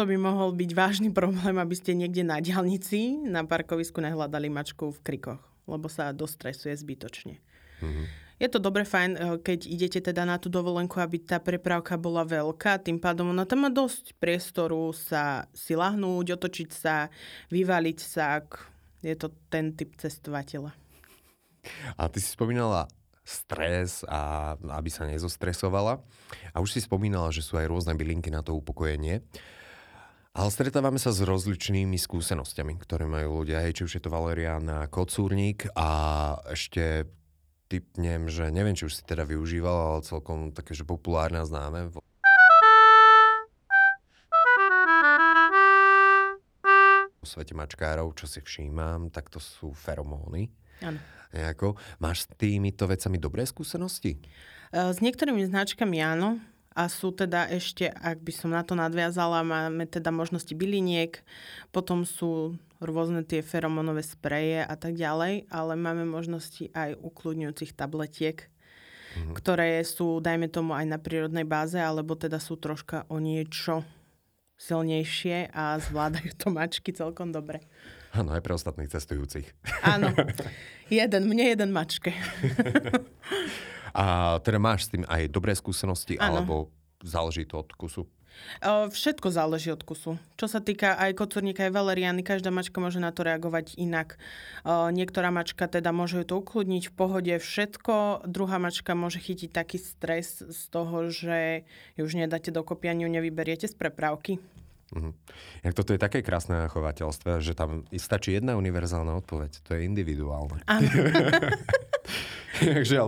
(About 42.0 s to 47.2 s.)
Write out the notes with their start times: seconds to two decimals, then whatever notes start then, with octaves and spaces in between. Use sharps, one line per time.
42.25 G5
42.37 F#5
42.49 E5
42.62 A4
43.71 G5
44.33 E5
44.45 B4
44.57 G4
44.70 F#4
44.86 E4
45.02 D4
45.18 E4
45.34 E4
45.51 G4
46.66 G4